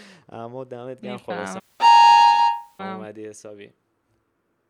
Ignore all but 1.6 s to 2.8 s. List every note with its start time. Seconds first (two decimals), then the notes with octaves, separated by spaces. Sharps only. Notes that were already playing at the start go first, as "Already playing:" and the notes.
1.81 G#5 A#5